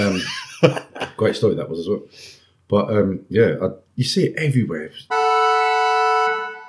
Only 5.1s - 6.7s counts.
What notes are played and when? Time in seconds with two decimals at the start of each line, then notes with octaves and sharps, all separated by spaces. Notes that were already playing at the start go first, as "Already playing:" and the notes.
5.11 A4 F#5 B5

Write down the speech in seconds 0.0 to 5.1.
um, great story that was as well. But um, yeah, I, you see it everywhere.